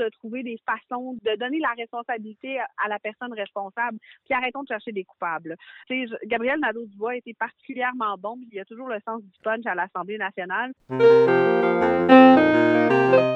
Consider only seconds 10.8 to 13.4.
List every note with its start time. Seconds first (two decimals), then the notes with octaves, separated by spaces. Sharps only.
10.91 C3
11.00 A#4
11.09 C3
11.27 F3 G4
11.45 A#3
11.63 F3
11.81 F2 C4
11.99 F2
12.08 C4
12.17 F2
12.35 A#2 D#4
12.53 A#2
12.72 A#3
12.90 C3 G4
13.08 F3 C5
13.17 D#5